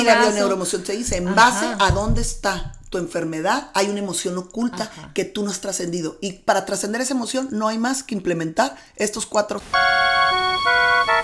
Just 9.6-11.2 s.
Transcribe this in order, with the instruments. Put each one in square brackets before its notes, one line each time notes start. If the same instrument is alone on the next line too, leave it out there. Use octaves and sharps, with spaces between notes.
[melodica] C#5 F5 F#5 [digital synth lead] C#6
[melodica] F#4
B4 F5
A#4 E5 A5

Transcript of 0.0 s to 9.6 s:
Y la te dice, en base a dónde está tu enfermedad, hay una emoción oculta que tú no has trascendido. Y para trascender esa emoción no hay más que implementar estos cuatro